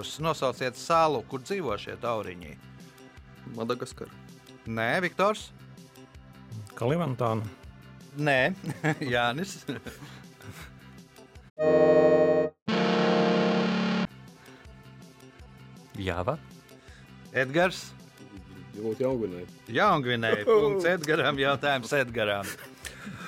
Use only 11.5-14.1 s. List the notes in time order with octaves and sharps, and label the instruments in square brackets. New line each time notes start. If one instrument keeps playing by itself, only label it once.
[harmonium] F2 D#3 D#5
[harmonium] D#3 F3 [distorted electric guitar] F#3 A3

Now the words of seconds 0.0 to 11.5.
Nosauciet salu, kur dzīvo šie tauriņi. Madagaskara. Nē, Viktors. Kalimantāna. Nē, Jānis.